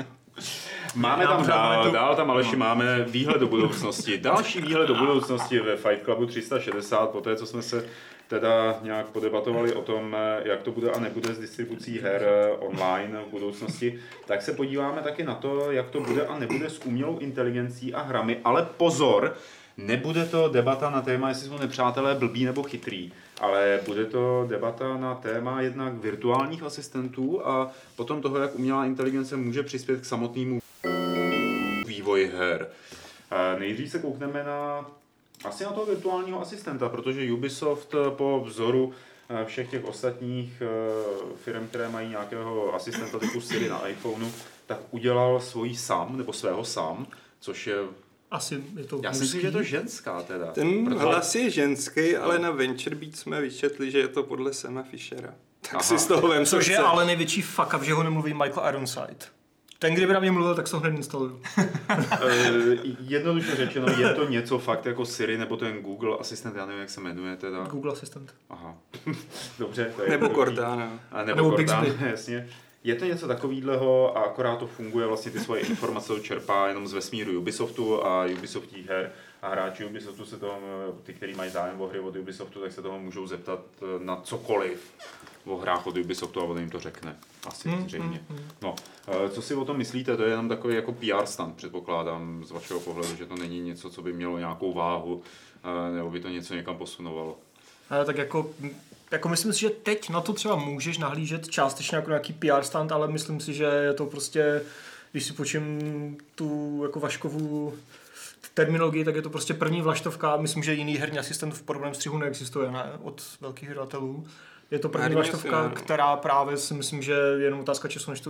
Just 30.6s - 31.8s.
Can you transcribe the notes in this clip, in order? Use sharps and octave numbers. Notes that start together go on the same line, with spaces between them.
F2 F#3 E6 B6
F2 C#7
G1 C#7 E7 G7
E1 E7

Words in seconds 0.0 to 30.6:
Máme tam dál, dál tam Aleši máme výhled do budoucnosti. Další výhled do budoucnosti ve Fight Clubu 360, po té, co jsme se teda nějak podebatovali o tom, jak to bude a nebude s distribucí her eh, online v budoucnosti, tak se podíváme taky na to, jak to bude a nebude s umělou inteligencí a hrami. Ale pozor, Nebude to debata na téma, jestli jsou nepřátelé blbí nebo chytrý, ale bude to debata na téma jednak virtuálních asistentů a potom toho, jak umělá inteligence může přispět k samotnému